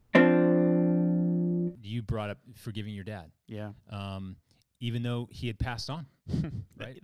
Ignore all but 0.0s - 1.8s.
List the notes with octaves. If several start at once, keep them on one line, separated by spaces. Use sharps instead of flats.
F3 C4 D4